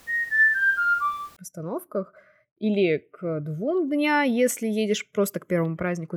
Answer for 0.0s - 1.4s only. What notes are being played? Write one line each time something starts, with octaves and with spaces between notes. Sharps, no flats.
A#6
A6
G6
F6
D6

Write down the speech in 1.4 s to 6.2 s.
постановках, или к двум дня, если едешь просто к первому празднику